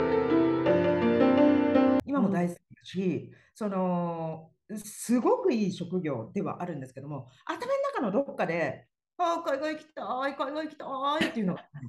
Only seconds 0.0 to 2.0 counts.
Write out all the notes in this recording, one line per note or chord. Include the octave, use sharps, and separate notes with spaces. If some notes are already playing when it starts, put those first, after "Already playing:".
Already playing: E2 C3 A4 A#4
A4
E4
G2 F3 D4
D4
A#3
C4
D4
C4